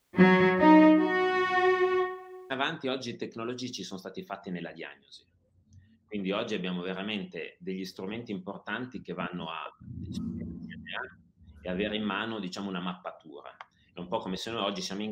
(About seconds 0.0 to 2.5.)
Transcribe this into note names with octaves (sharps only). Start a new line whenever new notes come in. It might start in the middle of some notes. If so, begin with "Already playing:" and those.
F#3
D#4
F#4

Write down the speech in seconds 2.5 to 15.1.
avanti oggi tecnologici sono stati fatti nella diagnosi. Quindi oggi abbiamo veramente degli strumenti importanti che vanno a e avere in mano diciamo, una mappatura. È un po' come se noi oggi siamo in